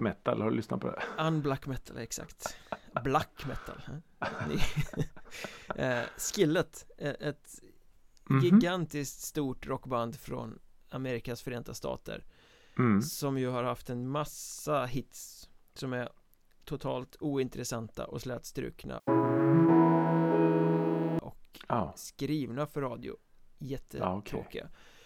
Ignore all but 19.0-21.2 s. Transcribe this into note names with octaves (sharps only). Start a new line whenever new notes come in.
B2 C#4 E4 G#4
B2
C#3
E3
E3 B3 E4 A#4
D#4 G#4 D#5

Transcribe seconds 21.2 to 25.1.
och Ja. skrivna för radio Jättetråkiga